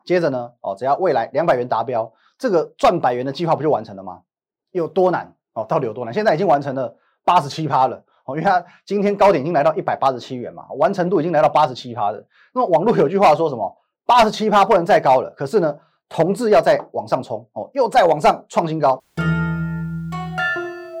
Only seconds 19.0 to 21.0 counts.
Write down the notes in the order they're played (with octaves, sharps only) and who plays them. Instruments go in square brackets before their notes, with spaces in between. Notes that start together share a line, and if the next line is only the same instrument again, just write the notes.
[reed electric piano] D#2 E3 F6 [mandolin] A4 D#5
[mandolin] F#4
[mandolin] E5 [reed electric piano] F6 A6
[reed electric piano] F4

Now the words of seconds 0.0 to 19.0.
接着呢哦，只要未来两百元达标，这个赚百元的计划不就完成了吗？有多难哦？到底有多难？现在已经完成了八十七趴了。哦，因为它今天高点已经来到一百八十七元嘛，完成度已经来到八十七趴的。那么网络有句话说什么？八十七趴不能再高了。可是呢，同志要再往上冲哦，又再往上创新高。